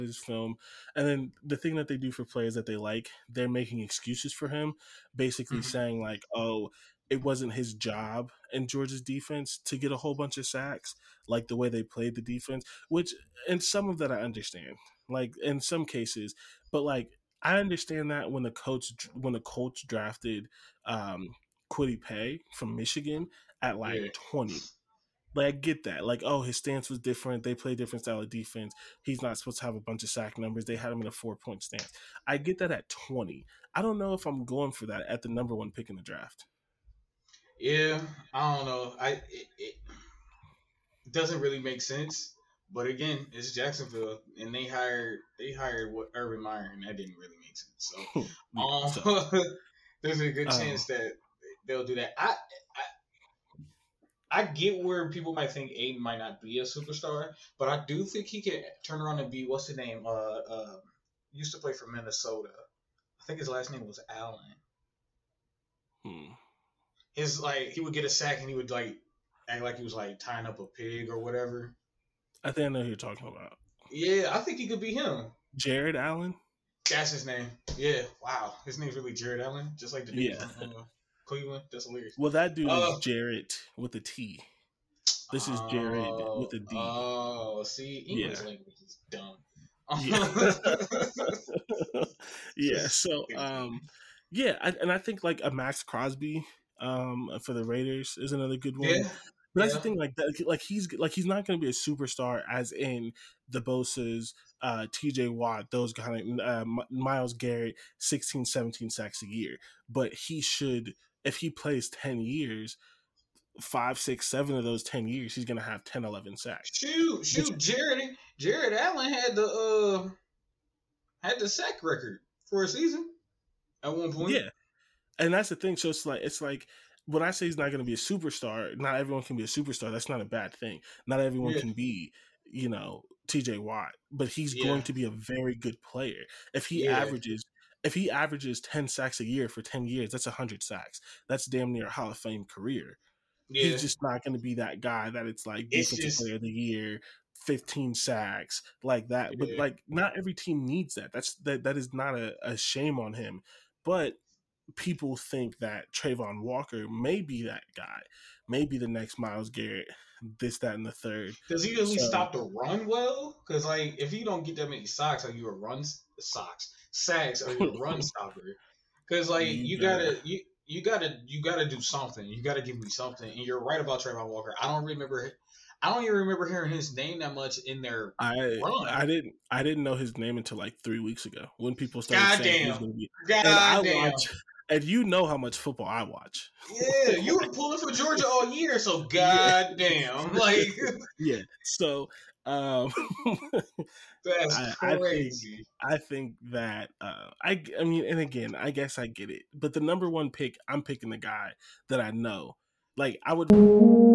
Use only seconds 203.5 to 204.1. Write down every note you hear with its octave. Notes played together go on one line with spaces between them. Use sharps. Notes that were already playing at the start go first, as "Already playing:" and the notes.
Already playing: G#3
A#3